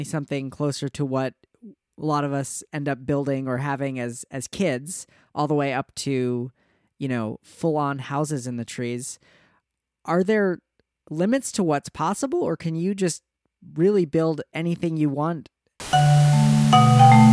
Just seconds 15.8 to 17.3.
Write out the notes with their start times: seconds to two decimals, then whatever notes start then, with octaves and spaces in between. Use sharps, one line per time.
15.93 D3 F#5
16.33 A3
16.73 B2 F#5
16.99 G5
17.12 A3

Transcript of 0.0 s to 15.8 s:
something closer to what a lot of us end up building or having as as kids, all the way up to you know full on houses in the trees. Are there limits to what's possible, or can you just really build anything you want